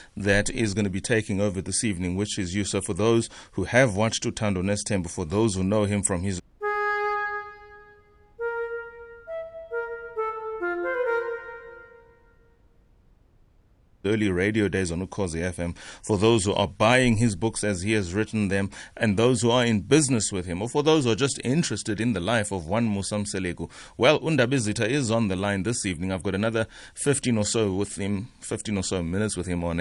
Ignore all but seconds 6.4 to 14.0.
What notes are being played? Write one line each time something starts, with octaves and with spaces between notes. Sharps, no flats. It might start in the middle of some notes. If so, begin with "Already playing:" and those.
G#4
A#4
E5
A#4
A4
F4
C5
B4
A#4